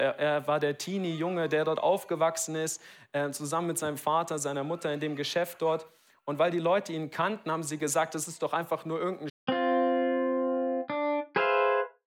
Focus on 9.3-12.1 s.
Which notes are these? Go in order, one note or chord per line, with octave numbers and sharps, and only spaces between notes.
C4 F4
D4
G#4 B4 C5 E5 F5